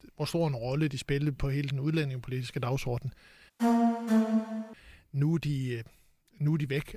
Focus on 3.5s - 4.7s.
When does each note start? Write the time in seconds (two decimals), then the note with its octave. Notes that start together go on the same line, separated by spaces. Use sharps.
3.60 A#3
4.08 A3